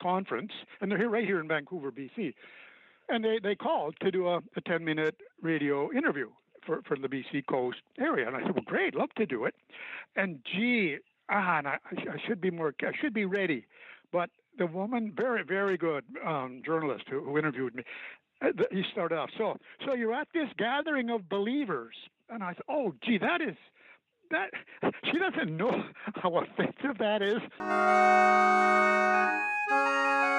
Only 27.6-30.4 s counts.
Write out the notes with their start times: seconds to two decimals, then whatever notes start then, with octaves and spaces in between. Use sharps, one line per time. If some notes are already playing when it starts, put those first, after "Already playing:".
Already playing: G#3 D#4 F#4
27.70 F5
27.87 F#5
29.13 G#5
29.67 C#4 G#4 G#5
29.85 A#5
30.04 G#5
30.22 F#5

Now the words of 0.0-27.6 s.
conference, and they're here right here in Vancouver, BC. And they, they called to do a, a 10 minute radio interview for, for the BC coast area. And I said, well, great, love to do it. And gee, ah, and I, I should be more, I should be ready. But the woman, very, very good um, journalist who, who interviewed me, uh, he started off, so, so you're at this gathering of believers. And I said, oh, gee, that is, that she doesn't know how offensive that is.